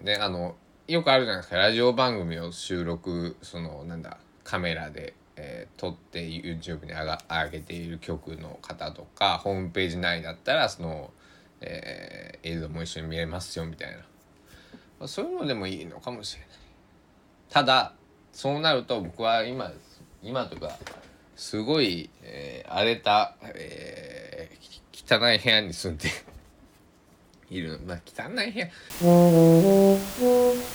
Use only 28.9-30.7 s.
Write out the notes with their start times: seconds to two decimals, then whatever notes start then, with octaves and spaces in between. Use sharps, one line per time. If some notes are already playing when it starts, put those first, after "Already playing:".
29.03 F3
29.32 E3
29.62 G3
30.20 B3